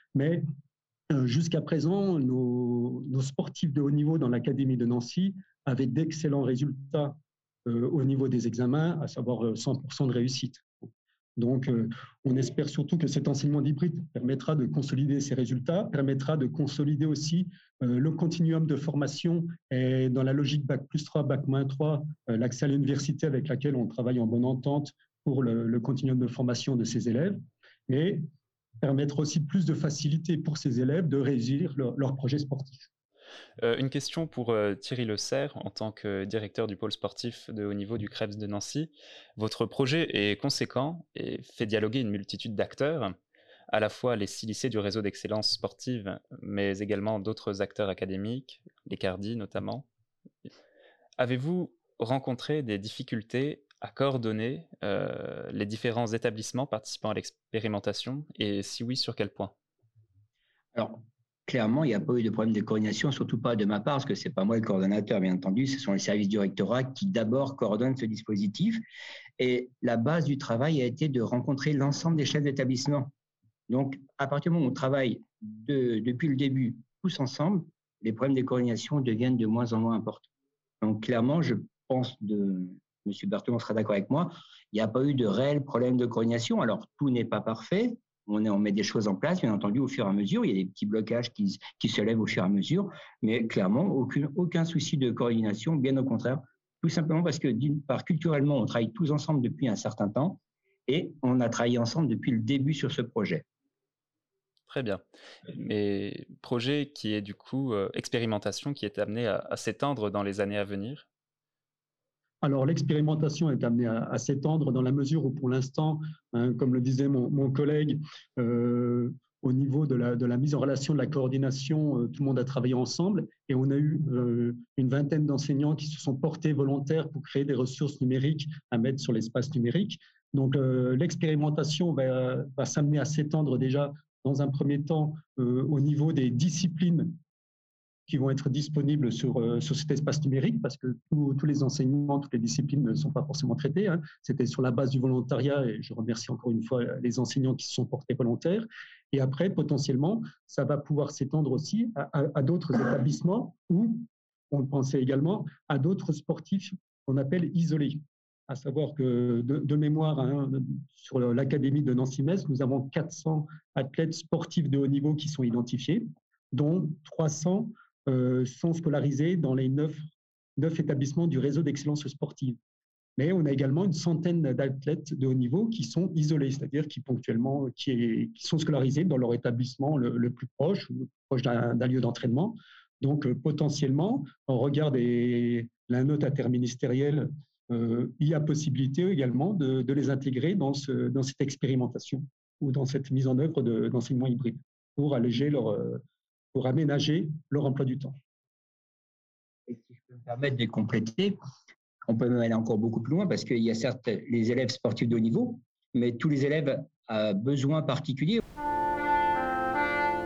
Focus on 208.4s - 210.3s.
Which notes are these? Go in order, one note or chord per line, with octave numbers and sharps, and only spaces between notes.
A2 F3 D4
D4
C4
D4